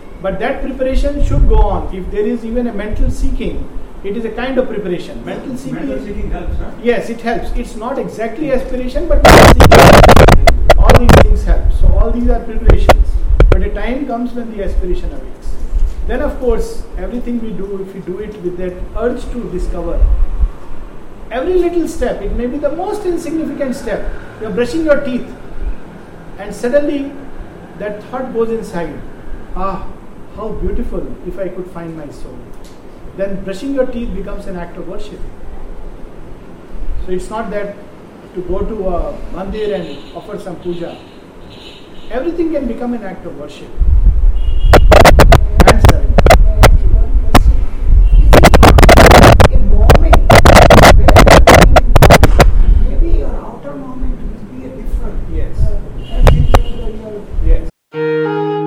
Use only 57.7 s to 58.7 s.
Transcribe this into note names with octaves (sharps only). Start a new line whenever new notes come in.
D#3 A#4
G#4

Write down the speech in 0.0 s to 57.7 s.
but that preparation should go on. If there is even a mental seeking it is a kind of preparation. Mental seeking Mental seeking helps, huh? yes it helps. It's not exactly aspiration but mental seeking all these things help. So all these are preparations. But a time comes when the aspiration awakes then of course everything we do if we do it with that urge to discover every little step it may be the most insignificant step you're brushing your teeth and suddenly that thought goes inside. Ah how beautiful if i could find my soul. Then brushing your teeth becomes an act of worship. So it's not that to go to a mandir and offer some puja. Everything can become an act of worship and surrender a moment where you are doing it, maybe your outer moment will be a different. Yes. Uh, as if you are- you are, Yes.